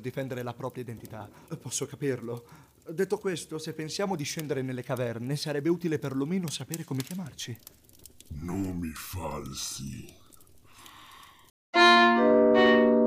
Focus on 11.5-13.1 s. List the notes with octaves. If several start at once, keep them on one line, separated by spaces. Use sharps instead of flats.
A#3 F4
D4 G4 B4 D#5
A#3 F#4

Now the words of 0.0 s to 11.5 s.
difendere la propria identità. Posso capirlo. Detto questo, se pensiamo di scendere nelle caverne, sarebbe utile perlomeno sapere come chiamarci. Nomi falsi.